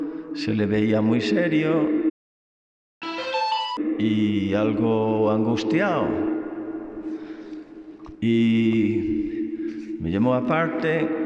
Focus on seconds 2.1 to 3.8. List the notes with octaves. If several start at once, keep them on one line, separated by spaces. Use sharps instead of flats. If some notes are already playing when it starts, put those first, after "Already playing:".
E4
C5
A5
B5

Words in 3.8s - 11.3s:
y algo angustiado y me llamó aparte